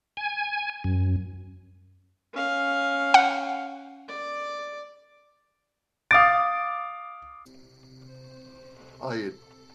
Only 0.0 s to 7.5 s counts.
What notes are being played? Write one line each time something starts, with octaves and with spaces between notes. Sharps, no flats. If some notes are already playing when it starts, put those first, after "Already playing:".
G#5
F#2
C#4 F5
F#5
D5
F5 D6 D#6 A6 D7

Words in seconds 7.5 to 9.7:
I,